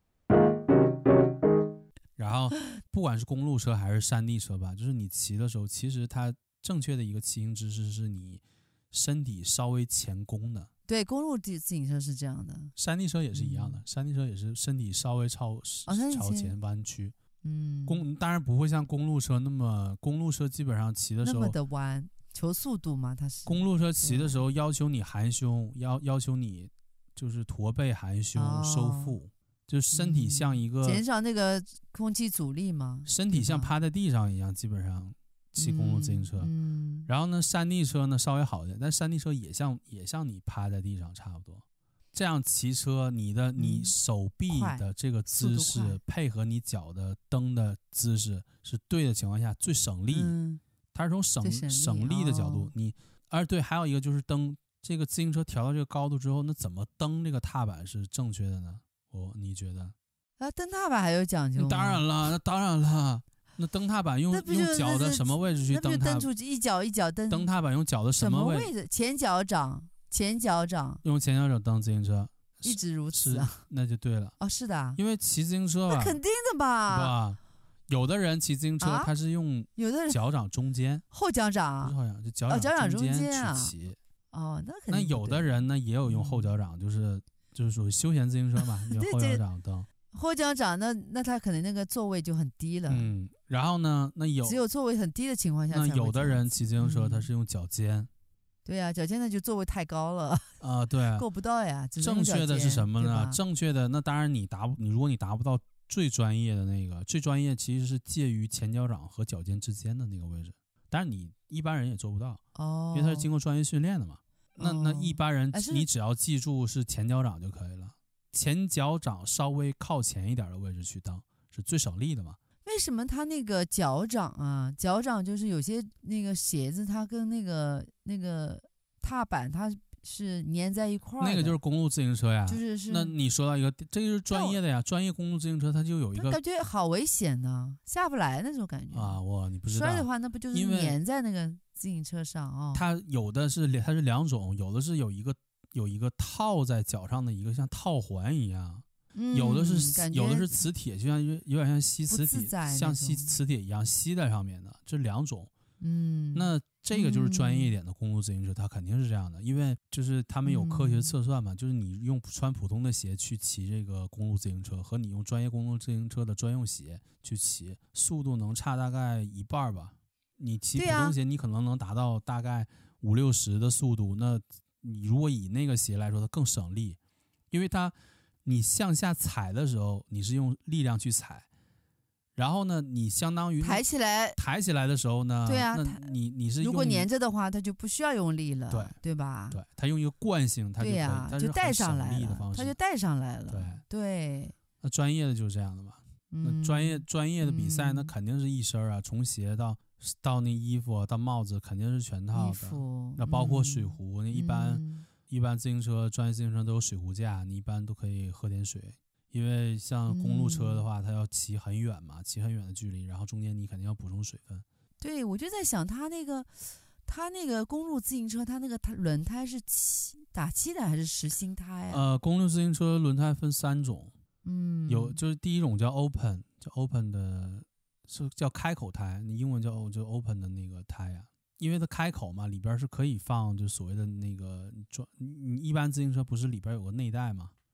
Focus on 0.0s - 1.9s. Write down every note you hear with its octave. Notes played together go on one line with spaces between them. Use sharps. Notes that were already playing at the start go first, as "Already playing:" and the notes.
G#2 D#3 A#3 F4 G#4
C3 D#3 F#3 C#4 F#4
C3 D#3 F#3 C#4 F#4
D#3 G#3 D#4 G#4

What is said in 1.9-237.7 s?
然后，不管是公路车还是山地车吧， 就是你骑的时候，其实它正确的一个骑行姿势是你身体稍微前弓的。对，公路自自行车是这样的，山地车也是一样的，嗯、山地车也是身体稍微朝、哦、朝前弯曲。嗯，公当然不会像公路车那么，公路车基本上骑的时候那么的弯。求速度嘛，它是公路车骑的时候要求你含胸，要要求你就是驼背含胸收腹，哦、就身体像一个减少那个空气阻力嘛，身体像趴在地上一样，基本上骑公路自行车。嗯，然后呢，山地车呢稍微好一点，但山地车也像也像你趴在地上差不多。这样骑车，你的你手臂的这个姿势配合你脚的蹬的姿势是对的情况下最省力。嗯，它是从省省力省力的角度，哦你而对，还有一个就是蹬这个自行车调到这个高度之后，那怎么蹬这个踏板是正确的呢？哦，你觉得？啊，蹬踏板还有讲究吗？那当然了，那当然了，那蹬踏板用用脚的什么位置去那就蹬踏蹬？出去一脚一脚蹬？蹬踏板用脚的什么么位位置？前脚掌，前脚掌，用前脚掌蹬自行车，一直如此是啊？那就对了。哦，是的啊，因为骑自行车吧那，肯定的吧？吧，有的人骑自行车啊他是用有的人脚掌中间，后脚不是掌好像就脚哦脚掌中中间啊去骑。哦，那肯定那有的人呢也有用后脚掌，就是就是属于休闲自行车嘛，用后脚掌蹬。后脚掌，那那他可能那个座位就很低了，嗯，然后呢，那有只有座位很低的情况下那有的人骑自行车嗯他是用脚尖对啊，脚尖那就座位太高了，啊，对。够不到呀。正确的是什么呢？正确的那当然你达你如果你达不到最专业的那个，最专业其实是介于前脚掌和脚尖之间的那个位置，但是你一般人也做不到，哦，因为他是经过专业训练的嘛。那那一般人你只要记住是前脚掌就可以了，前脚掌稍微靠前一点的位置去蹬是最省力的嘛。为什么他那个脚掌啊？脚掌就是有些那个鞋子，它跟那个那个踏板它是粘在一块儿的，那个就是公路自行车呀。就是是。那你说到一个，这个就是专业的呀，专业公路自行车它就有一个感觉好危险呢，下不来那种感觉啊，我你不知道。摔的话，那不就是粘在那个自行车上哦？它有的是它是两种，有的是有一个有一个套在脚上的一个像套环一样，嗯有的是有的是磁铁，就像有有点像吸磁铁，像吸磁铁一样吸在上面的，这两种。嗯，那这个就是专业一点的公路自行车，它肯定是这样的，因为就是他们有科学测算嘛，就是你用穿普通的鞋去骑这个公路自行车，和你用专业公路自行车的专用鞋去骑，速度能差大概一半吧。你骑普通鞋，你可能能达到大概五六十的速度，那你如果以那个鞋来说，它更省力，因为它你向下踩的时候，你是用力量去踩。然后呢，你相当于抬起来，抬起来的时候呢，对啊那你你是如果粘着的话，它就不需要用力了，对对吧？对，它用一个惯性，它就对呀、它就带上来了，它就带上来了，对对。那专业的就是这样的嘛，嗯、那专业专业的比赛，嗯、那肯定是一身啊，从鞋到到那衣服到帽子，肯定是全套的。那包括水壶，那、嗯、一般、嗯、一般自行车专业自行车都有水壶架，你一般都可以喝点水。因为像公路车的话，它要骑很远嘛，骑很远的距离，然后中间你肯定要补充水分。对，我就在想，它那个，它那个公路自行车，它那个它轮胎是漆打气的还是实心胎、啊？呃，公路自行车轮胎分三种，嗯，有就是第一种叫 open，叫 open 的，是叫开口胎，你英文叫就 open 的那个胎呀、啊，因为它开口嘛，里边是可以放就所谓的那个装，你一般自行车不是里边有个内袋嘛？